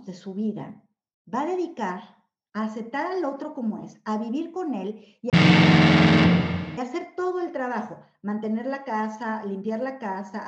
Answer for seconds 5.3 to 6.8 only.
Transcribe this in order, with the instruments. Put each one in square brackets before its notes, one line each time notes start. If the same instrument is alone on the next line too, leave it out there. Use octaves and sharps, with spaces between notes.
[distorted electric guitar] F2 D#3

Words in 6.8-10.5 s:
hacer todo el trabajo, mantener la casa, limpiar la casa,